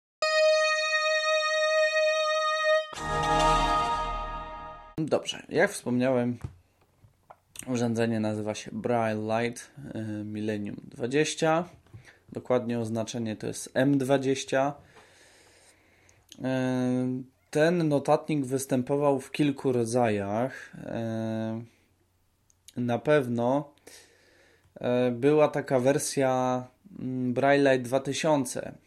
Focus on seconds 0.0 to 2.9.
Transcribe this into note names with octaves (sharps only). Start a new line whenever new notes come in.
D#5